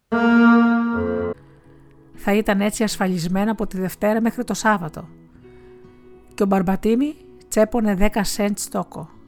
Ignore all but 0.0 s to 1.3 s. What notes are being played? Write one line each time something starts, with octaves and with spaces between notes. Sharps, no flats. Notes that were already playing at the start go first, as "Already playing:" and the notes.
A#3
F2